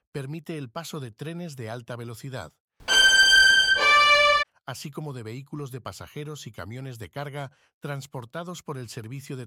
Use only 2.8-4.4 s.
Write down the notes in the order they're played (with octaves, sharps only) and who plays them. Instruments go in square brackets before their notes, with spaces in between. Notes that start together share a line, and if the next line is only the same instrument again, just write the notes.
[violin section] G6
D5